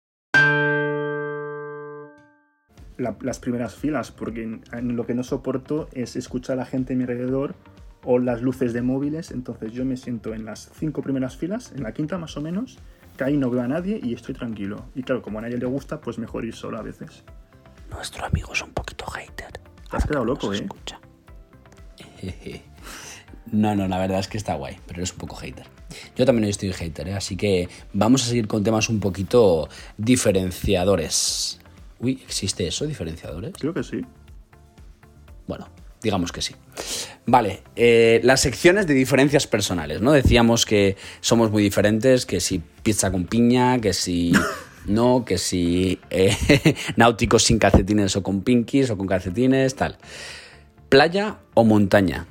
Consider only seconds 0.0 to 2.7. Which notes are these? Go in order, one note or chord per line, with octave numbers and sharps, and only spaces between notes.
D3 G6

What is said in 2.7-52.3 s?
la- las primeras filas, porque en, en lo que no soporto es escuchar a la gente a mi alrededor o las luces de móviles, entonces yo me siento en las cinco primeras filas, en la quinta más o menos, que ahí no veo a nadie y estoy tranquilo. Y claro, como a nadie le gusta, pues mejor ir solo a veces. Nuestro amigo es un poquito hater. Te has quedado loco, ¿eh? escucha. No, no, la verdad es que está guay, pero eres un poco hater. Yo también estoy hater, ¿eh? así que vamos a seguir con temas un poquito diferenciadores. Uy, ¿existe eso, diferenciadores? Creo que sí. Bueno, digamos que sí. Vale, eh, las secciones de diferencias personales, ¿no? Decíamos que somos muy diferentes, que si pizza con piña, que si no, que si eh, náuticos sin calcetines o con pinkies o con calcetines, tal. ¿Playa o montaña?